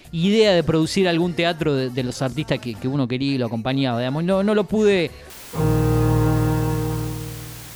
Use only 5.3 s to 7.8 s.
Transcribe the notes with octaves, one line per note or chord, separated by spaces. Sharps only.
A#1 D#3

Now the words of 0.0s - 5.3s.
idea de producir algún teatro de, los artistas que, que, uno quería y lo acompañaba, digamos, no, no lo pude